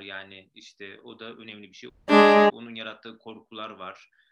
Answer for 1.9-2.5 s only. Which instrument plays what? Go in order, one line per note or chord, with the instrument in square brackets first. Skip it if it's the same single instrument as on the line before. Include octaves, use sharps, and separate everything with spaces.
[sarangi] G#3 [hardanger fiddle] D4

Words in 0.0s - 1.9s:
Yani işte o da önemli bir şey.